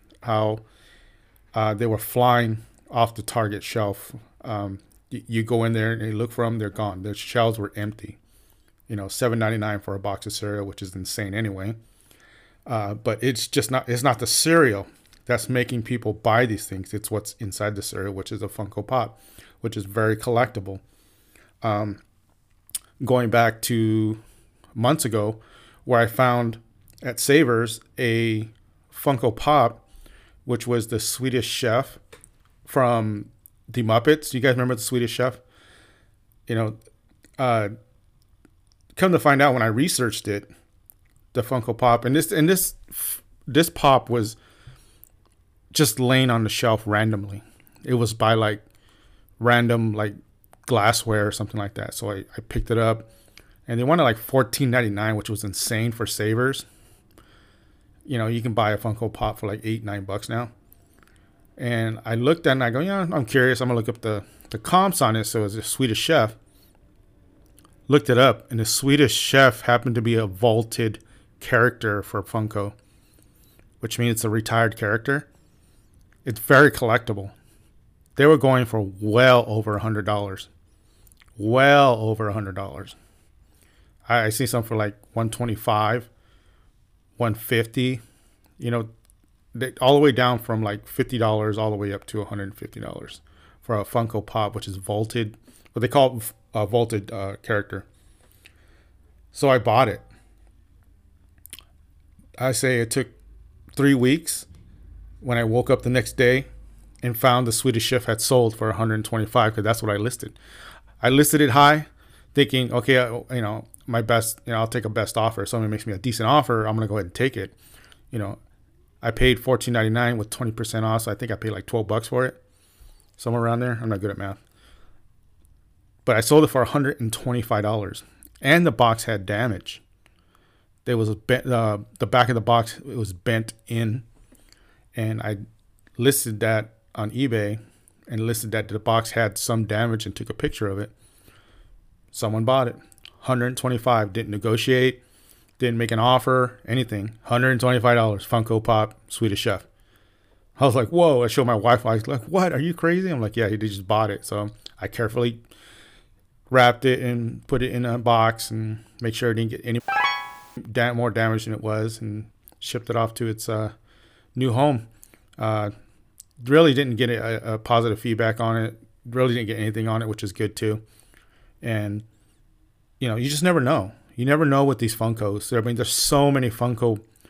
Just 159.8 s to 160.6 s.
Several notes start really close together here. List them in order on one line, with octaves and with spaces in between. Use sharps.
G5 E6 G#5 B5 C#6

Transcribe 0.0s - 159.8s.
How uh, they were flying off the Target shelf. Um, you, you go in there and you look for them, they're gone. Their shelves were empty. You know, seven ninety nine for a box of cereal, which is insane anyway. Uh, but it's just not. It's not the cereal that's making people buy these things. It's what's inside the cereal, which is a Funko Pop, which is very collectible. Um, going back to months ago, where I found at Savers a Funko Pop, which was the Swedish Chef from the Muppets. You guys remember the Swedish Chef? You know, uh, come to find out when I researched it, the Funko Pop and this and this this pop was just laying on the shelf randomly. It was by like random like glassware or something like that. So I, I picked it up and they wanted like fourteen ninety nine, which was insane for savers. You know, you can buy a Funko Pop for like eight, nine bucks now. And I looked at it and I go, yeah, I'm curious. I'm gonna look up the, the comps on it. So it's a Swedish chef. Looked it up, and the Swedish chef happened to be a vaulted character for Funko, which means it's a retired character. It's very collectible. They were going for well over a hundred dollars. Well over a hundred dollars. I, I see some for like 125, 150. You know, they, all the way down from like fifty dollars all the way up to 150 dollars for a Funko Pop, which is vaulted. What they call a vaulted uh, character. So I bought it. I say it took three weeks when I woke up the next day and found the Swedish chef had sold for 125 because that's what I listed. I listed it high, thinking, okay, you know, my best, you know, I'll take a best offer. If somebody makes me a decent offer, I'm gonna go ahead and take it. You know, I paid 14.99 with 20% off, so I think I paid like 12 bucks for it, somewhere around there. I'm not good at math, but I sold it for 125 dollars, and the box had damage. There was bent, uh, the back of the box it was bent in, and I listed that on eBay and listed that the box had some damage and took a picture of it. Someone bought it. 125 didn't negotiate, didn't make an offer, anything. $125 Funko Pop Swedish Chef. I was like, whoa. I showed my wife. I was like, what? Are you crazy? I'm like, yeah, he just bought it. So I carefully wrapped it and put it in a box and make sure it didn't get any